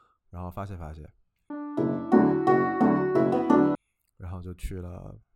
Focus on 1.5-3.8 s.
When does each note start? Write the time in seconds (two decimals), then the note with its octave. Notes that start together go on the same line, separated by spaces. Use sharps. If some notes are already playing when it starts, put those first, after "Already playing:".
Already playing: D4
1.77 F#1 E4
2.12 E2 D3 F#3 F#4
2.47 F#1 F#4
2.80 E2 D3 F#3 F#4
3.15 F#1 E4
3.32 B3
3.49 E2 D3 F#3 D4